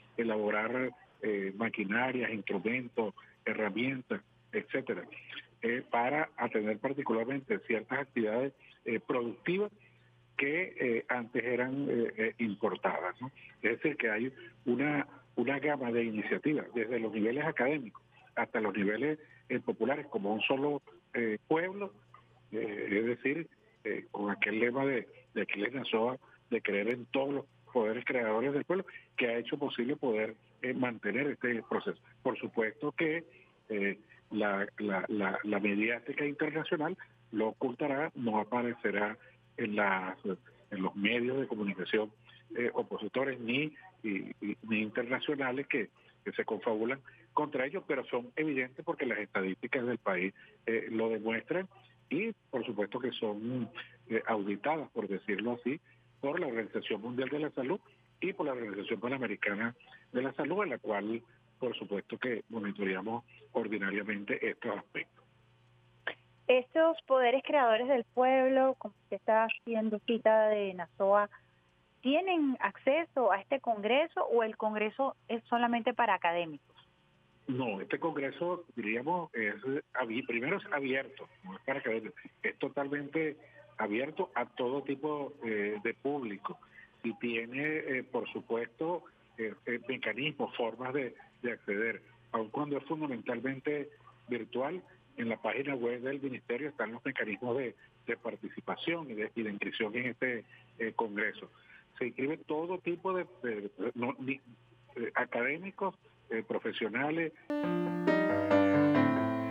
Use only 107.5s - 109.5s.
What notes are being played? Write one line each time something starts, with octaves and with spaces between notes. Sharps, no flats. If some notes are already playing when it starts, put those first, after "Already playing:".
Already playing: D4
F3
F3
G3 D#4
G2
G2 D4
D3
A2 C4
A2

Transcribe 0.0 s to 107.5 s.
elaborar maquinarias, instrumentos, herramientas etcétera, eh, para atender particularmente ciertas actividades eh, productivas que eh, antes eran importadas. Es decir, que hay una, una gama de iniciativas, desde los niveles académicos hasta los niveles populares, como un solo pueblo, es decir, con aquel lema de, de Aquiles Nazoa de creer en todos los poderes creadores del pueblo, que ha hecho posible poder mantener este proceso. Por supuesto que la, la, la, mediática internacional lo ocultará, no aparecerá en, las, en los medios de comunicación eh, opositores ni, ni internacionales que, se confabulan contra ellos, pero son evidentes porque las estadísticas del país eh, lo demuestran y por supuesto que son eh, auditadas, por decirlo así, por la Organización Mundial de la Salud y por la Organización Panamericana de la Salud, en la cual por supuesto que monitoreamos ordinariamente estos aspectos. Estos poderes creadores del pueblo, como usted está haciendo cita de Nazoa, ¿tienen acceso a este Congreso o el Congreso es solamente para académicos? No, este Congreso, diríamos, es primero es abierto, no es para académicos, es totalmente abierto a todo tipo eh, de público y tiene, eh, por supuesto, eh, mecanismos, formas de, de acceder, aun cuando es fundamentalmente virtual, en la página web del Ministerio están los mecanismos de, participación y de, inscripción en este eh, Congreso. Se inscribe todo tipo de, eh, académicos, eh, profesionales,